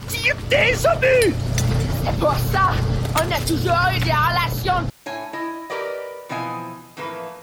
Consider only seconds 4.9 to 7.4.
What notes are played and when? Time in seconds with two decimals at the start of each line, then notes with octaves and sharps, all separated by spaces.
5.06 A2 C#5 G#5
5.33 E4 D#5
5.70 G4 A#4 B4 D5 D#5
6.29 B2 E3 F3 C4 D#5 G#5
6.97 F2 A2 E3 A#3 B4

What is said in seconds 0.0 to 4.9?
Tire des obus C'est pour ça, on a toujours eu des relations